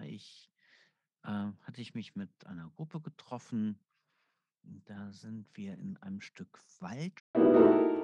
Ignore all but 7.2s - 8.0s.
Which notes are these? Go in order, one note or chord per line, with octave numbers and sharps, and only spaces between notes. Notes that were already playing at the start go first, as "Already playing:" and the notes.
B2 G3 A#3 B3 D#4 E4
D#4 E4 F#4 G4 A4 A#4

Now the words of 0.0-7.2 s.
ich, äh, hatte ich mich mit einer Gruppe getroffen. Da sind wir in einem Stück Wald